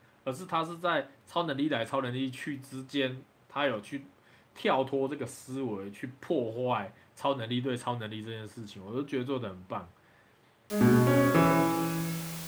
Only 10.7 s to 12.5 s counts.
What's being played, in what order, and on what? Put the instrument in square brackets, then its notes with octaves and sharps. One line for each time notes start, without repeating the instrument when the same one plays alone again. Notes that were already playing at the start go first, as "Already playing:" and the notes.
Already playing: [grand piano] G#3
B2
C#4
E3